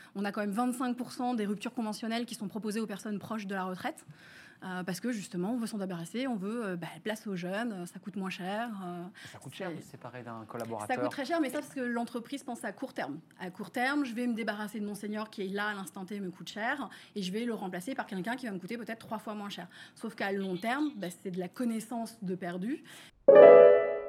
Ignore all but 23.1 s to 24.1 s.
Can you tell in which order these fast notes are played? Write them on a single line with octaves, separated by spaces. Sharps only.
C#5 G#4 D5 B4 E5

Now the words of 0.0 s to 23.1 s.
On a quand même 25% des ruptures conventionnelles qui sont proposées aux personnes proches de la retraite. Euh, parce que justement, on veut s'en débarrasser, on veut euh, bah, place aux jeunes, euh, ça coûte moins cher. euh, Ça coûte cher de se séparer d'un collaborateur. ça coûte très cher, mais ça parce que l'entreprise pense à court terme. À court terme, je vais me débarrasser de mon senior qui est là à l'instant T, me coûte cher, et je vais le remplacer par quelqu'un qui va me coûter peut-être trois fois moins cher. Sauf qu'à long terme, bah, c'est de la connaissance de perdu,